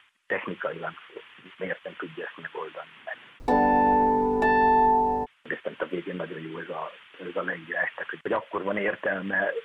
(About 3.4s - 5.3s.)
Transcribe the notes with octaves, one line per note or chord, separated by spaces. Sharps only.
D3 G3 B3 A5
A5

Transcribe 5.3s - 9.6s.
aztán a végén nagyon jó ez a, ez a leírás, tehát hogy, akkor van értelme